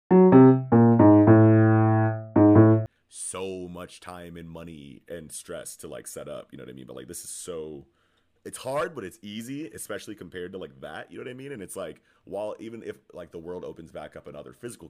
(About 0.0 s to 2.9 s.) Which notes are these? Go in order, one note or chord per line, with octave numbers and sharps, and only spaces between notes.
F#3
C3
A#2
G#2
A2
G#2
A2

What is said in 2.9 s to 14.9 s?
so much time and money and stress to like set up, you know what I mean? But like this is so it's hard, but it's easy, especially compared to like that, you know what I mean? And it's like while even if like the world opens back up and other physical